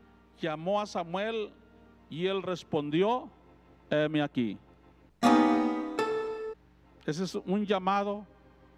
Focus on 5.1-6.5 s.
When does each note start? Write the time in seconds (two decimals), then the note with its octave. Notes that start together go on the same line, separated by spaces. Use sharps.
5.23 A#3 B3 C#4 D#4 G4
5.99 A4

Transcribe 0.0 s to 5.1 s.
llamó a Samuel y él respondió, heme aquí.